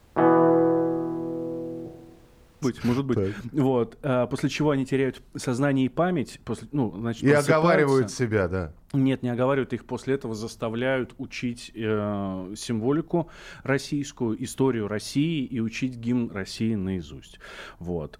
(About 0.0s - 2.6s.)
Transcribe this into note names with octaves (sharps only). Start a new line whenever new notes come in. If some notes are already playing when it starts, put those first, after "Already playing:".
B2 E3 B3